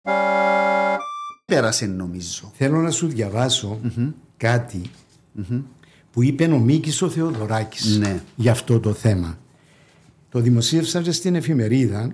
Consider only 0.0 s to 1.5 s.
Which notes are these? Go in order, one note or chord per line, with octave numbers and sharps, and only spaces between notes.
G3 C#4 F5
D6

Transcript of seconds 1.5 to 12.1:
πέρασε νομίζω. Θέλω να σου διαβασω κάτι που είπε ο Μίκης ο Θεοδωράκης Ναι. για αυτό το θέμα. Το δημοσίευσα και στην εφημερίδα